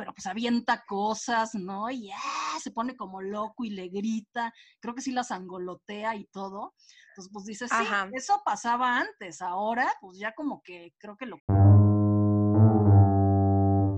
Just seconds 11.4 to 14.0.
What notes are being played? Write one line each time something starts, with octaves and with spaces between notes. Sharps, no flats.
G2
G#2
A2
G#2
G2